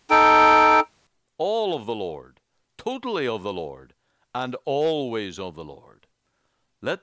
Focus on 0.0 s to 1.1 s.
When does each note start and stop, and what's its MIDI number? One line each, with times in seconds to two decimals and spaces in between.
0.10 0.80 63
0.10 0.80 69
0.10 0.80 79